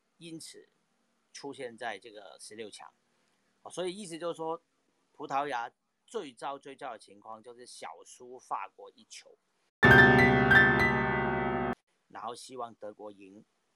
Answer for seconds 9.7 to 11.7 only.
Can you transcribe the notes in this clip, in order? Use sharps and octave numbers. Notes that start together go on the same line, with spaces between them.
C#2 B2 G3 A6
G6
A6
B6
G6
A6
B6